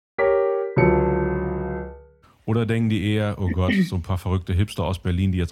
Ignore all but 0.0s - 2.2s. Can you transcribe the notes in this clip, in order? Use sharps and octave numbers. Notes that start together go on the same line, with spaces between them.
G4 A#4 C#5 B6
C#2 D3 F3 F#3 C#7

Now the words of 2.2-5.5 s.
Oder denken die eher, oh Gott, so ein paar verrückte Hipster aus Berlin, die jetzt